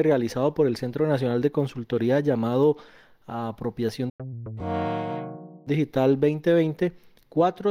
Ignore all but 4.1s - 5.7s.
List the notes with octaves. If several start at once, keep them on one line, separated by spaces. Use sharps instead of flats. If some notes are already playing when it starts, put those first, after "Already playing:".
C3
A#2
A2
F#2 D#3 F#3 A#3
A2
C3
F3